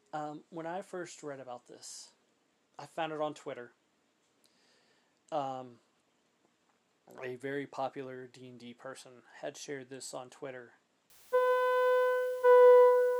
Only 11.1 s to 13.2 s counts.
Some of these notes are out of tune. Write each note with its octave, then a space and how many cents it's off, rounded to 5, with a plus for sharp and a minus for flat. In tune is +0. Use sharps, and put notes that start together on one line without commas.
B4 +35
B4 +5